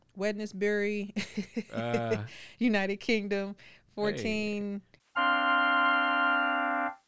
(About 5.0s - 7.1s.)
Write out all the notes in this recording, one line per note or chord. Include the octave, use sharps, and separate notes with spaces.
C4 D4 F5 C6 F6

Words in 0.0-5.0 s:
Wednesbury, Uh, United Kingdom. 14,